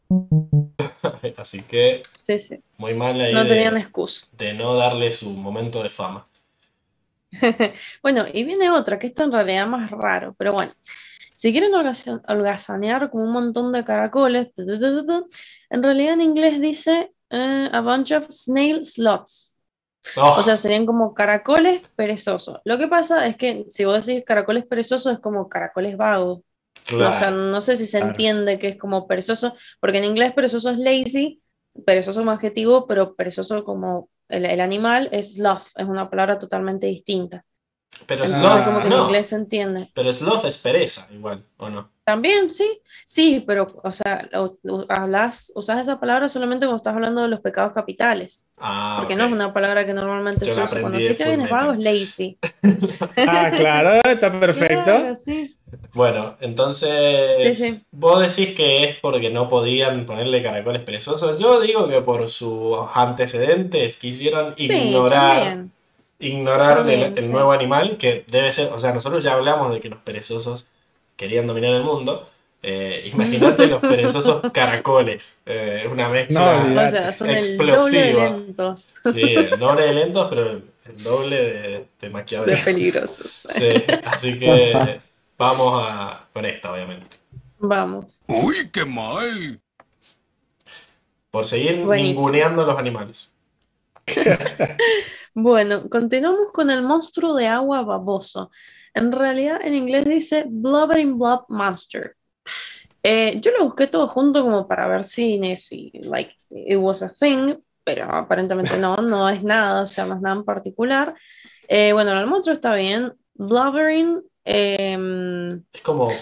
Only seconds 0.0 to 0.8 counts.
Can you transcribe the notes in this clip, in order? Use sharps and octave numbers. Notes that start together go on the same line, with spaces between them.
F#3
D#3
D3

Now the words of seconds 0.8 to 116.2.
Así que sí, sí. muy mal ahí no tenían excusa. de no darle su momento de fama. bueno, y viene otra, que está en realidad más raro, pero bueno. Si quieren holgazanear como un montón de caracoles, en realidad en inglés dice eh, a bunch of snail slots. O sea, serían como caracoles perezosos. Lo que pasa es que si vos decís caracoles perezosos es como caracoles vagos. O sea, no sé si se entiende que es como perezoso, porque en inglés perezoso es lazy, perezoso es un adjetivo, pero perezoso como el, el animal es sloth, es una palabra totalmente distinta. Pero sloth, como que en inglés se entiende. Pero sloth es pereza, igual, ¿o no? También, sí. Sí, pero, o sea, hablas, usas esa palabra solamente cuando estás hablando de los pecados capitales. Ah, porque no es una palabra que normalmente se usa. Cuando sí vienes vago es lazy. ah, claro, está perfecto. Bueno, entonces, vos decís que es porque no podían ponerle caracoles perezosos. Yo digo que por sus antecedentes quisieron ignorar ignorar el, nuevo animal, que debe ser, o sea, nosotros ya hablamos de que los perezosos querían dominar el mundo. Eh, imagínate los perezosos caracoles, eh, una mezcla explosiva. El doble de lentos. Sí, el doble de lentos, pero el doble de, de De peligrosos. Sí, así que vamos a, con esta, obviamente. Vamos. Uy, qué mal. Por seguir ninguneando a los animales. Bueno, continuamos con el monstruo de agua baboso. En realidad, en inglés dice Blubbering Blob Monster. Eh, yo lo busqué todo junto como para ver si, si like, it was a thing, pero aparentemente no, no es nada, o sea, no es nada en particular. Eh, bueno, el monstruo está bien. Blubbering. Em, es como.